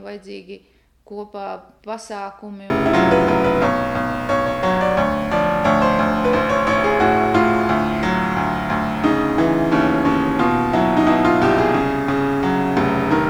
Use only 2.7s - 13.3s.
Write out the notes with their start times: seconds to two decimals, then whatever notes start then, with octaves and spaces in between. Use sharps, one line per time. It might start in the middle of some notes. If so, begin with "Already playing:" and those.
Already playing: F1 C#3 E4
2.86 E4
2.93 F#3 F4
3.11 B4
3.28 F1 B4
3.44 B4
3.62 B1 C#5
3.95 B1
4.29 B1 C#5
4.46 C#5
4.63 F#3 C#5
4.81 D5
4.97 D2 C#5
5.31 F3 D5
5.64 D2 C#5
5.82 C5
5.99 D2
6.25 B4
6.33 A1 C5
6.49 C#5
6.67 A1 C#5
6.84 G#4
7.00 A2 F#4
7.34 A2 F4
7.69 D2
8.03 F#3
8.36 D2
8.70 D2
9.04 C#3 D#4
9.38 E3
9.72 D#2 C#4
10.05 D#2 C#4
10.39 B2 F4
10.73 F#3 E4
10.97 D#4
11.07 B2 E4
11.25 F4
11.42 C2 G4
11.58 G#4
11.74 C#3
12.08 C#3
12.43 F#3
12.77 F1
13.10 D#3 A#4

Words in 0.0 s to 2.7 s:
vajadzīgi kopā pasākumi